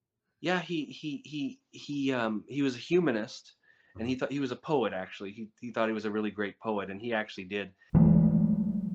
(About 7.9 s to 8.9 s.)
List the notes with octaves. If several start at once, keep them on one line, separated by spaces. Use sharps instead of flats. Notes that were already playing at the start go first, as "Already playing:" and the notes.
E3 F#3 G#3 A3